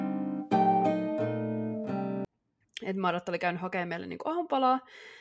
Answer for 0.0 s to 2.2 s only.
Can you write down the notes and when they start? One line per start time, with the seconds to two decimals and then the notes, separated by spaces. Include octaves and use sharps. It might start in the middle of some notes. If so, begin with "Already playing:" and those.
Already playing: D3 G3 C4 D#4
0.51 A#2 F#3 A3 D#4 G4 G5
0.84 D#4 D#5
1.18 A#2 A3 D#4
1.84 D2 C3 G3